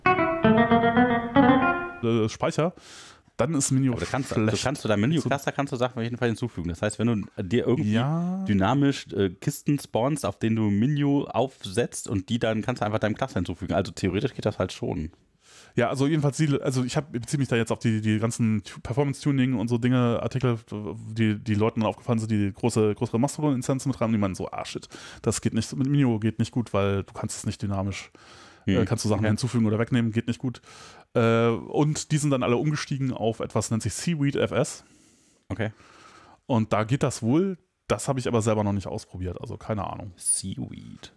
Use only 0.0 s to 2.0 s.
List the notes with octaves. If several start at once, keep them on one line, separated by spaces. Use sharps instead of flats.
F#4
E4
A3
A#3
A#3
A#3
B3
A#3
C#4
B3
C4
F4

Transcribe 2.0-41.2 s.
äh, Speicher, dann ist Minio Aber du kannst, du schlecht. kannst du deinem Menü-Cluster kannst du Sachen auf jeden Fall hinzufügen. Das heißt, wenn du dir irgendwie Ja. dynamisch äh, Kisten spawnst, auf denen du Menu aufsetzt und die dann kannst du einfach deinem Cluster hinzufügen. Also theoretisch geht das halt schon. Ja, also jedenfalls, die, also ich hab, beziehe mich da jetzt auf die, die ganzen Tu- Performance-Tuning und so Dinge, Artikel, die, die Leuten dann aufgefallen sind, die große, größere Mastodon-Instanzen mit haben, die meinen so, ah shit, das geht nicht, mit Minio geht nicht gut, weil du kannst es nicht dynamisch, äh, Hm. kannst du Sachen Okay. hinzufügen oder wegnehmen, geht nicht gut. Äh, und die sind dann alle umgestiegen auf etwas, nennt sich Seaweed FS. Okay. Und da geht das wohl, das habe ich aber selber noch nicht ausprobiert, also keine Ahnung. Seaweed.